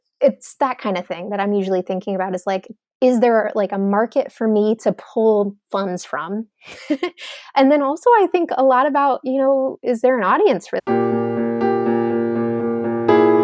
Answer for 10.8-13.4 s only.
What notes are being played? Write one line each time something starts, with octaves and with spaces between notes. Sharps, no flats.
A#2 G4
A#2
A#2
A#2 G4
A#2
A#2
A#2
A#2
A#2
A#2 E4 G#4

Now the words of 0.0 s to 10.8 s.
it's that kind of thing that I'm usually thinking about is like, is there like a market for me to pull funds from? and then also I think a lot about, you know, is there an audience for